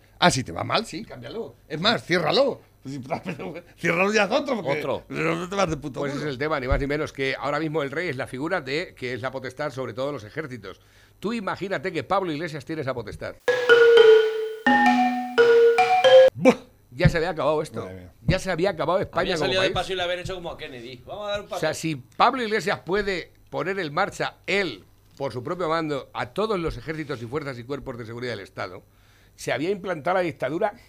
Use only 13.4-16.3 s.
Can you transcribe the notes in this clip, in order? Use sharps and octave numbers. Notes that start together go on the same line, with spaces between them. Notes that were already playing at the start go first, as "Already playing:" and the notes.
B4
A#4
A4
B3
F#5
A#4
F#5
C5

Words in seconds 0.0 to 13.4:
Ah, si te va mal, sí, cámbialo. Es más, ciérralo. Pues, haz otro. Porque Otro. No te vas de puto Pues ese es el tema, ni más ni menos, que ahora mismo el rey es la figura de que es la potestad sobre todos los ejércitos. Tú imagínate que Pablo Iglesias tiene esa potestad.